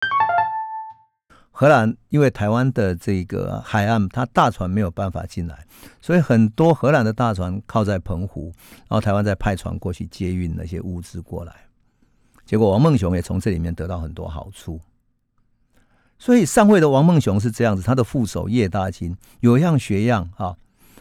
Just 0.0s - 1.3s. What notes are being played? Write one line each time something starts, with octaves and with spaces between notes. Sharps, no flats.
G6
C#6
A5
F5
A5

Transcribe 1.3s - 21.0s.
荷兰因为台湾的这个海岸，它大船没有办法进来，所以很多荷兰的大船靠在澎湖，然后台湾再派船过去接运那些物资过来。结果王孟雄也从这里面得到很多好处。所以上位的王孟雄是这样子，他的副手叶大金有样学样啊，